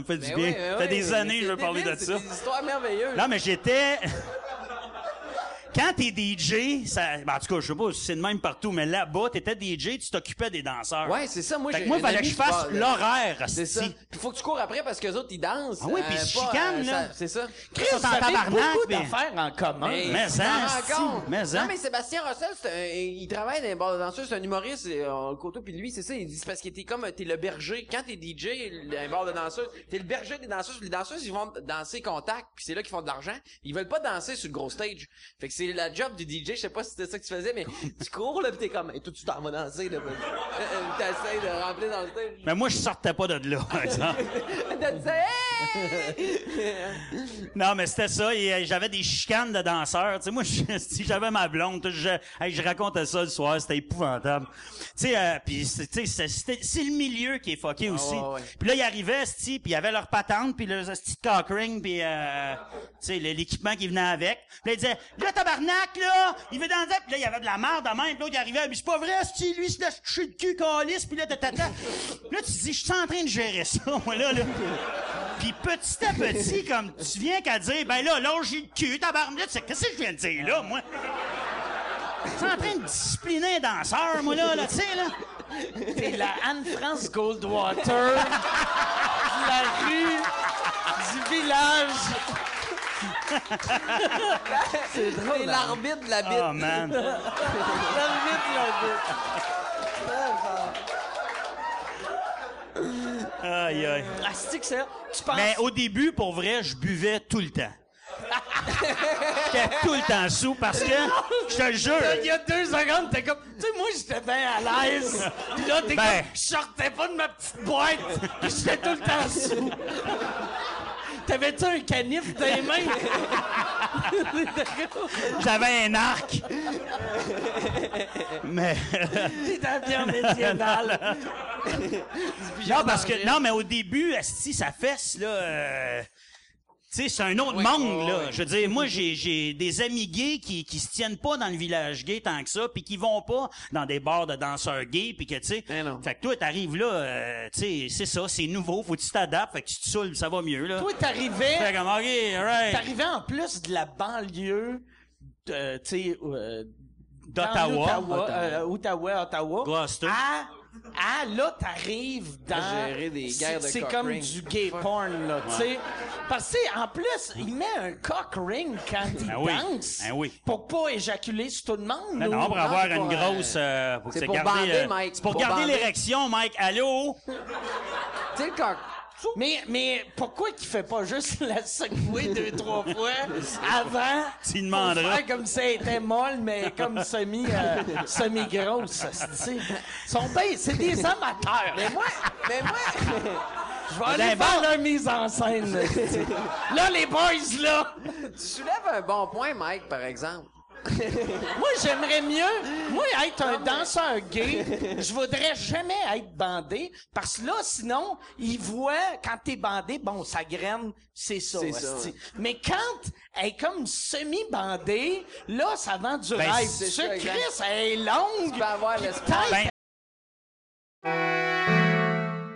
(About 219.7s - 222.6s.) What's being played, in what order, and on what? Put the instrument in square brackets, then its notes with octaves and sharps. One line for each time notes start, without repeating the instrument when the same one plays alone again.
[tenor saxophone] E3 [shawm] E4 [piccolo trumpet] F#4 [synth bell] G5
[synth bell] E3 D6 G6 [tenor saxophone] A3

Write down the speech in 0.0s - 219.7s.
me fait du Ben bien. oui, ben ça fait oui, des années que je veux parler de ça. C'est des histoires merveilleuses. Non, mais j'étais. Quand t'es DJ, ça, ben, en tout cas, je sais pas si c'est de même partout, mais là-bas, t'étais DJ, tu t'occupais des danseurs. Ouais, c'est ça. Moi, Fait que moi, fallait que je fasse l'horaire, C'est ça. Puis faut que tu cours après parce que les autres, ils dansent. Ah oui, puis ils se pas, chicanent, là. ça- C'est ça. Chris, en tabarnak, beaucoup mais- d'affaires en commun. Mais, Mais tu t'en hein, mais hein. Non, mais Sébastien c'est un- il travaille dans les bars de danseurs, c'est un humoriste, euh, le coteau, puis lui, c'est ça, il dit, c'est parce que t'es comme, t'es le berger. Quand t'es DJ, dans les bars de danseurs, t'es le berger des danseuses. Les danseuses, ils vont danser contact, puis c'est là qu'ils font de l'argent. Ils veulent pas danser sur le gros stage. Fait que c'est la job du DJ, je sais pas si c'était ça que tu faisais, mais tu cours, là, pis t'es comme, et tout, tu t'en vas danser, là. pis- euh, euh, T'essayes de remplir dans le stage. Mais moi, je sortais pas de là, par exemple. Non, mais c'était ça. Et euh, j'avais des chicanes de danseurs. Tu sais, moi, je- si j'avais ma blonde, je, hey, je racontais ça le soir, c'était épouvantable. Tu sais, euh, c'est- tu sais, c'est- le milieu qui est fucké aussi. ouais, ouais. Puis là, ils arrivaient, sti, puis il y avait leur patente, puis leurs sti de cock ring, puis euh, tu sais, l'équipement qui venait avec. Puis là, ils disaient, là, là, il veut danser. Puis là, il y avait de la merde en même. Puis l'autre, il arrivait, mais c'est pas vrai, sti, lui, c'est laisse toucher le cul, calice, puis là, tatata. Là, tu te dis, je suis en train de gérer ça, moi, là, là. Puis petit à petit, comme tu viens qu'à dire, ben là, là, j'ai le cul, tabarnak, tu sais, qu'est-ce que je viens de dire là, moi? Je suis en train de discipliner un danseur, moi, là, là, tu sais, là. T'es la Anne-France Goldwater de la rue du village. C'est drôle. l'arbitre de la bite. Oh, man. L'arbitre, l'arbitre. Aïe, aïe. Ah, c'est que ça? Tu penses... Mais au début, pour vrai, je buvais tout le temps. J'étais tout le temps sous parce que, je te jure, Il y a deux secondes, t'es comme, tu sais, moi, j'étais bien à l'aise. Puis là, t'es Ben. comme, je sortais pas de ma petite boîte. Puis j'étais tout le temps sous. T'avais-tu un canif dans les mains? J'avais un arc. Mais T'es dans bien médiéval. non parce que non mais au début si ça fesse là euh, sais, c'est un autre monde, là. Je veux dire, moi, j'ai, j'ai des amis gays qui, qui se tiennent pas dans le village gay tant que ça, puis qui vont pas dans des bars de danseurs gays, puis que, tu sais... Eh. Fait que toi, t'arrives là, euh, tu sais, c'est ça, c'est nouveau, faut que tu t'adaptes, fait que tu te saoules, ça va mieux, là. Toi, t'arrivais, Fait comme, OK, alright. t'arrivais en plus de la banlieue, de, tu sais, euh, D'Ottawa. Ottawa, Ottawa. euh, Ottawa, Ottawa. Gloucester. À, à, là, t'arrives dans... Gérer des guerres de C'est cock comme ring. du gay porn, là, tu sais. Parce que, en plus, il met un cock ring quand il Ben oui. danse. Ben oui. Pour pas éjaculer sur tout le monde. Non, ou- non, pour avoir une euh, grosse... euh, pour que c'est pour garder, bander, euh, Mike. C'est pour Pour garder l'érection, Mike. Allô? Tu sais, le coq. Mais, mais pourquoi qu'il fait pas juste la secouer deux, trois fois avant? Tu demanderas. faire comme si elle était molle, mais comme semi, euh, semi-grosse. Ils sont bien, c'est des amateurs. Mais moi, mais moi, Je vais aller Ben, voir bon. leur mise en scène. là, les boys, là, tu soulèves un bon point, Mike, par exemple. moi, j'aimerais mieux, moi, être un danseur gay, je voudrais jamais être bandé, parce que là, sinon, ils voient, quand t'es bandé, bon, ça graine, c'est ça, C'est ça, asti. ouais. Mais quand elle est comme semi-bandée, là, ça vend du Ben, rêve. c'est Ce ça, exact. Chris, elle est longue. Tu peux avoir l'espoir. Ben,